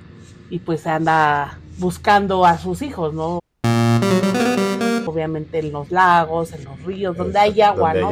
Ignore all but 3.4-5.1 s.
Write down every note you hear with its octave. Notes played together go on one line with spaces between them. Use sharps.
A#2
G3
F#3
G3
B3
A#3
B3
G3
A#3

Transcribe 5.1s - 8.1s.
Obviamente en los lagos, en los ríos, donde hay agua, ¿no?